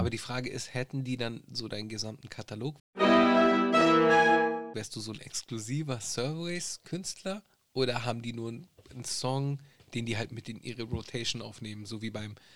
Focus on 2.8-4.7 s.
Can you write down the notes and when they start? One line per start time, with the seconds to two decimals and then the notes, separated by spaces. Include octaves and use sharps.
2.99 G3 B3 E4 D#5
3.36 E5
3.73 E3 A#3 E4 E5
4.10 G#5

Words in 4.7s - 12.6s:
Wärst du so ein exklusiver Surveys-Künstler? Oder haben die nur einen Song, den die halt mit in ihre Rotation aufnehmen, so wie beim